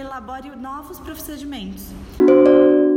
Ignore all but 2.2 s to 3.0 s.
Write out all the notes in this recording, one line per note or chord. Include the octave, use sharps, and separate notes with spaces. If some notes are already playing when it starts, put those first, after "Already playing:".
Already playing: B3 D4 F#4
C5
D5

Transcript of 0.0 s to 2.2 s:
elabore novos procedimentos.